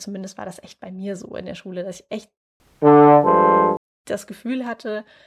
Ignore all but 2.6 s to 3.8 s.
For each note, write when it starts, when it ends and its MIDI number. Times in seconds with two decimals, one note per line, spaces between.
2.83 3.17 50
3.24 3.73 43
3.24 3.73 53
3.24 3.73 56
3.24 3.73 69
3.24 3.73 72